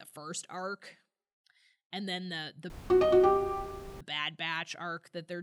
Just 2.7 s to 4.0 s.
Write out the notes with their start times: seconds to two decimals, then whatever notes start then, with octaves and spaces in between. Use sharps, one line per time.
2.90 F#4
3.01 D#5
3.12 F#4
3.23 G4